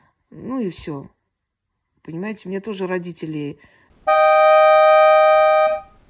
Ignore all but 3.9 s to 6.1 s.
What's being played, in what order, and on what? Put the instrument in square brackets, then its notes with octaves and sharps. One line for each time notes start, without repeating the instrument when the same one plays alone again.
[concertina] D#5 G5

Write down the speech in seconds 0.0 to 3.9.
ну и все. Понимаете, мне тоже родители